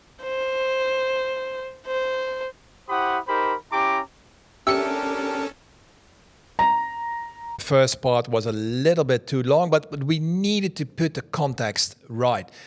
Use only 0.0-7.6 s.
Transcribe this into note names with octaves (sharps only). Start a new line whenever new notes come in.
C5
C5
E4 G4 C5 F#5 B5 D#6
D#4 G4 A#4 C5 B5
C#4 E4 G4 A#5 C6 D6
C#4 D4 G4 A4 A#4 E5 C#7
A#5